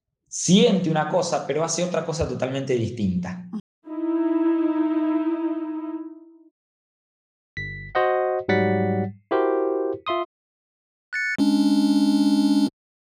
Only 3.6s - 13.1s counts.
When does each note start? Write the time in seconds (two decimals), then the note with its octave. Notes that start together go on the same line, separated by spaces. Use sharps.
3.87 D#4 E4
7.57 G1 B6
7.95 F#4 C5 D#5 F#5
8.48 G#2 F#3 G3 F#5 A6 B6
9.31 E4 F#4 G4 A#4 C5
10.06 F4 E5 C6 D#6
11.13 F#6 A6 C#7
11.38 G#3 C#4 D4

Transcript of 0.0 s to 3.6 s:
siente una cosa, pero hace otra cosa totalmente distinta.